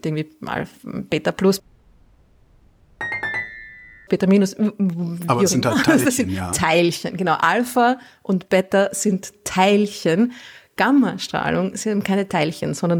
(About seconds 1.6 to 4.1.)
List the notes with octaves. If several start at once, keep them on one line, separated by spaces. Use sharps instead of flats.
A#6
C7
A6
B6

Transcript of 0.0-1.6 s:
irgendwie mal Beta plus,